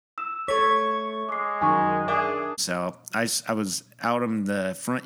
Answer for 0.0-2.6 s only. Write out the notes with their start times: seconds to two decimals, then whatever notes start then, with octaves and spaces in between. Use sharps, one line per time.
0.18 E6 E7
0.48 A3 C#5 C#6 G#6 B6
1.29 G#3 D6 C7
1.61 F#2 D#3 G#5 C#6
2.08 D4 G#4 A#4 E5 D6